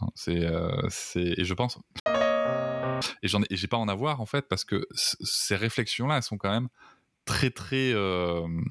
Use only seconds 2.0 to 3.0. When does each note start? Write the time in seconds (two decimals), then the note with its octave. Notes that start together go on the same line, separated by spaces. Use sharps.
2.06 A#3 D#5
2.14 C#5
2.21 D#5
2.45 C3
2.83 C3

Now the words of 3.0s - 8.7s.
et j'en j'ai pas en avoir en fait parce que ces réflexions-là, elles sont quand même très très euh,